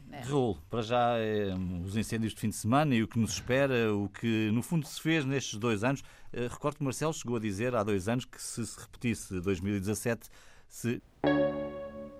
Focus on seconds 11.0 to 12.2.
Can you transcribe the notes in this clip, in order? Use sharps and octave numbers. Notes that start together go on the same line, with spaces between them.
D2 C#5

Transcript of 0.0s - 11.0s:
É. Raul, para já é, os incêndios de fim de semana e o que nos espera, o que no fundo se fez nestes dois anos. Uh, recordo que Marcelo chegou a dizer há dois anos que se se repetisse 2017 se